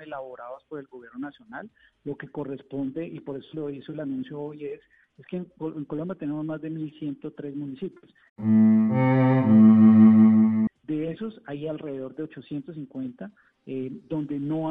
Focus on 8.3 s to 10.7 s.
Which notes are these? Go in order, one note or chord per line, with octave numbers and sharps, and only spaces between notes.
A2
C3
A2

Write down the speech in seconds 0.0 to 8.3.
elaborados por el gobierno nacional. Lo que corresponde, y por eso lo hizo el anuncio hoy, es es que en, Colombia tenemos más de 1.103 municipios.